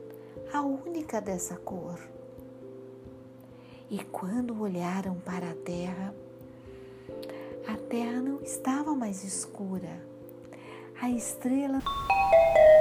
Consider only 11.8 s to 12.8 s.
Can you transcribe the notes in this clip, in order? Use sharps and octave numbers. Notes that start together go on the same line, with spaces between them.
C#6
G5
E5
D#5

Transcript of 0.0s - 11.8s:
a única dessa cor. E quando olharam para a terra, a terra não estava mais escura, a estrela